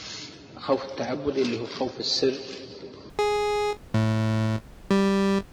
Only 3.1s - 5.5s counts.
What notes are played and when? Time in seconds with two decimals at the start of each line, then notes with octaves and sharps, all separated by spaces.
3.19 G#4
3.94 A2
4.91 G3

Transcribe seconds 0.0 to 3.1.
خوف التعبدي اللي هو خوف السر.